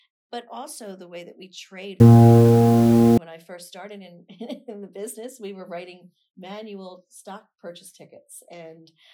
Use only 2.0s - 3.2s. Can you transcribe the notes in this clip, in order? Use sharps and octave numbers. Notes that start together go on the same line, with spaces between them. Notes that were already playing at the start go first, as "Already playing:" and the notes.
Already playing: A#2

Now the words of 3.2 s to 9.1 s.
When I first started in in the business, we were writing manual stock purchase tickets, and